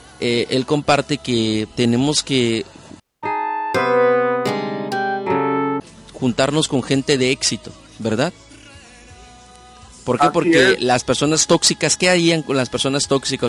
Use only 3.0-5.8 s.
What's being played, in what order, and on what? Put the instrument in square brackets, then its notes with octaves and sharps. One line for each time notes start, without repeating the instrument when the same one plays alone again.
[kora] D#4 G#4 [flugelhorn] A5
[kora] C3 C5 E5 [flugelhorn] B3 [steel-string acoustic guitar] B4
[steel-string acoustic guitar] D3 G3 D#4 [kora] G#3
[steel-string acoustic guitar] G3 [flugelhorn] G5
[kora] C#3 F#3 [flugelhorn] A4